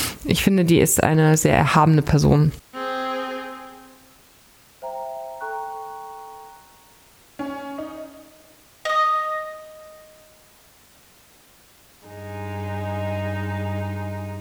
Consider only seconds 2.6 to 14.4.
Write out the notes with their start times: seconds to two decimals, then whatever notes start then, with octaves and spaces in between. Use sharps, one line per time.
2.74 C4 G#4
4.82 C5 E5 G5 A#5
5.41 A4 G5 A#5 C#6 F#6
7.39 C#4
7.78 D#4
8.85 D#5 D#6
12.06 G2 G#3 D#4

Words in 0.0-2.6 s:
ich finde, die ist eine sehr erhabene Person.